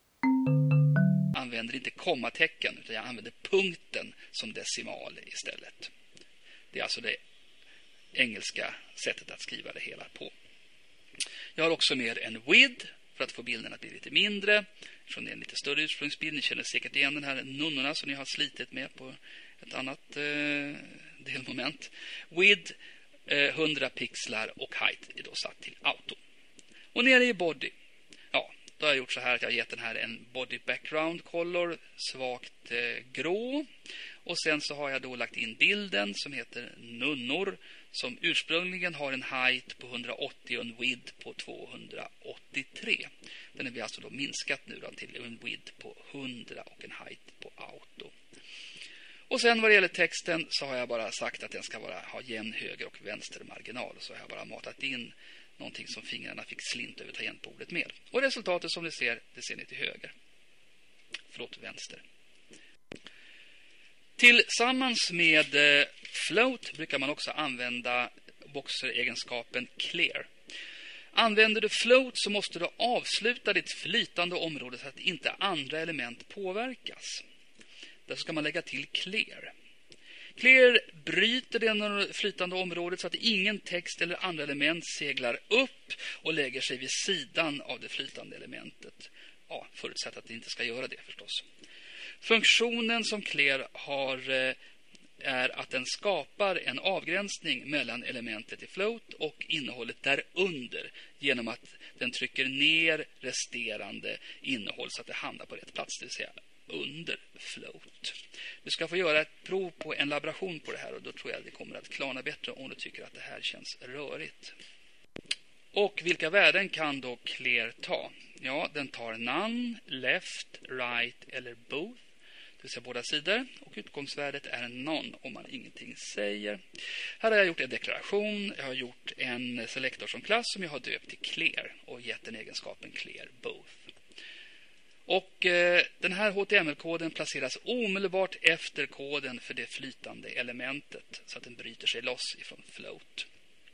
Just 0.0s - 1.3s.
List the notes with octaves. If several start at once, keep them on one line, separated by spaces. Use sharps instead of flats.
C4
D3
D3
F#3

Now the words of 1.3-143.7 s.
använder inte kommatecken utan jag använder punkten som decimal istället. Det är alltså det engelska sättet att skriva det hela på. Jag har också med en width för att få bilden att bli lite mindre. Från en lite större ursprungsbild. Ni känner säkert igen den här nunnorna som ni har slitit med på ett annat eh, delmoment. Width eh, 100 pixlar och height är då satt till auto. Och nere i body. Ja, då har jag gjort så här att jag har gett den här en body background color svagt eh, grå. Och sen så har jag då lagt in bilden som heter nunnor som ursprungligen har en height på 180 och en width på 283. Den har vi alltså då minskat nu då till en width på 100 och en height på auto. Och sen vad det gäller texten så har jag bara sagt att den ska vara, ha jämn höger och vänster marginal. Så har jag bara matat in någonting som fingrarna fick slint över tangentbordet med. Och resultatet som ni ser, det ser ni till höger. Förlåt, vänster. Tillsammans med eh, float brukar man också använda boxeregenskapen clear. Använder du float så måste du avsluta ditt flytande område så att inte andra element påverkas. Där ska man lägga till clear. Clear bryter det flytande området så att ingen text eller andra element seglar upp och lägger sig vid sidan av det flytande elementet. Ja, förutsatt att det inte ska göra det förstås. Funktionen som Clear har eh, är att den skapar en avgränsning mellan elementet i float och innehållet därunder genom att den trycker ner resterande innehåll så att det hamnar på rätt plats, det vill säga under float. Du ska få göra ett prov på en laboration på det här och då tror jag det kommer att klarna bättre om du tycker att det här känns rörigt. Och vilka värden kan då Clear ta? Ja, den tar none, left, right eller both det vill säga båda sidor. Och utgångsvärdet är non om man ingenting säger. Här har jag gjort en deklaration. Jag har gjort en selektor som klass som jag har döpt till clear och gett den egenskapen clear both. Och eh, den här HTML-koden placeras omedelbart efter koden för det flytande elementet så att den bryter sig loss ifrån float.